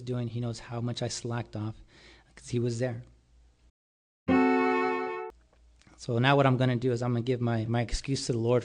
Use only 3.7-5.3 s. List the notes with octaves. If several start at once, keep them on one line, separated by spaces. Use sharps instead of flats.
C4 F#4 A4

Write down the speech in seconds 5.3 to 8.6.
So now what I'm going to do is I'm going to give my, my excuse to the Lord